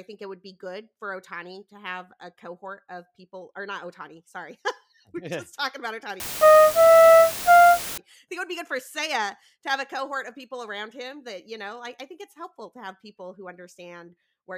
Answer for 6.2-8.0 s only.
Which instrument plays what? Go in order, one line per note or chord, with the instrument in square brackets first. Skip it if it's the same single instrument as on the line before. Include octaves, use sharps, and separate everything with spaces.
[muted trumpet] D#5
E5
F5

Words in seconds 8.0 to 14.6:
I think it would be good for Seiya to have a cohort of people around him that, you know, I, I think it's helpful to have people who understand where